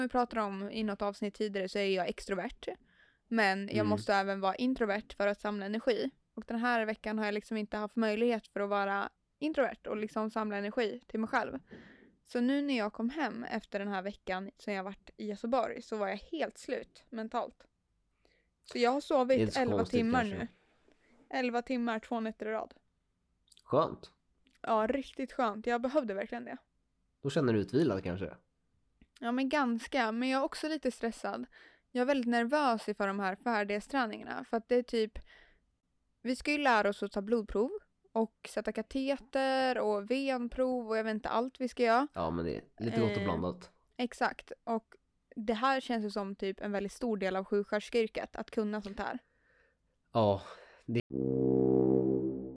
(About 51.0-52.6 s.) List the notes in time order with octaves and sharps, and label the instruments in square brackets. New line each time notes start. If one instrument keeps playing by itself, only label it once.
[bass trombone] C2